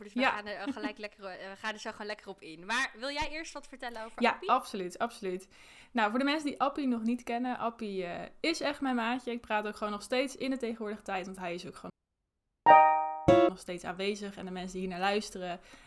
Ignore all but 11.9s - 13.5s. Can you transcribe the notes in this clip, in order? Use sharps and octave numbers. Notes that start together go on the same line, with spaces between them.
D#5 G5 A#5
E4 F4 C#5